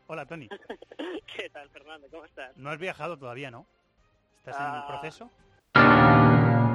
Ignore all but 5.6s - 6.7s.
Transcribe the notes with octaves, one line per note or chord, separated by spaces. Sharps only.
D#2 A#2 C#3 A#3 B3 D4 A5 F6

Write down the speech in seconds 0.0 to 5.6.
Hola, Tony. ¿Qué tal, Fernando? ¿Cómo estás? No has viajado todavía, ¿no? ¿Estás en el Ah, proceso?